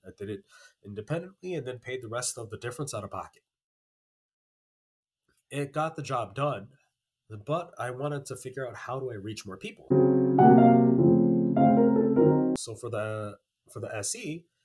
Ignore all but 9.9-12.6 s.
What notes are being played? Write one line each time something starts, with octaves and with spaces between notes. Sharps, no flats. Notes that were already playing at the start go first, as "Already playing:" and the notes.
Already playing: C#3 F#3 C4
C3 F#3 A#3 F#5
F5
C#3 F3 A3 C4
C#3 A3 C4 F5
A#4
A4
D#3 F#3 C4 A#4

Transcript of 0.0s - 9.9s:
I did it independently and then paid the rest of the difference out of pocket. It got the job done, but I wanted to figure out how do I reach more people.